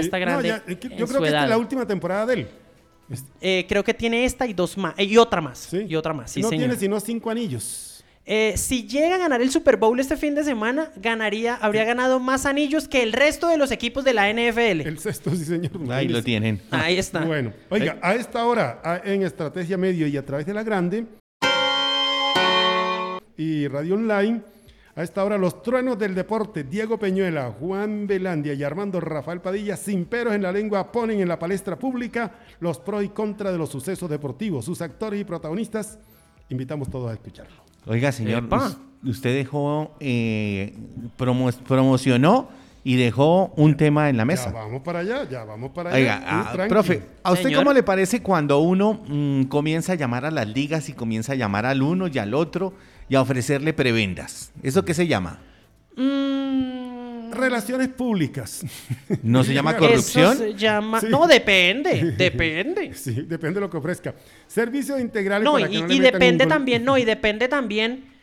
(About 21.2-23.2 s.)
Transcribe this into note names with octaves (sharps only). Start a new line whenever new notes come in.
C#4 A#4 C5 C6
F#3 A3 F#4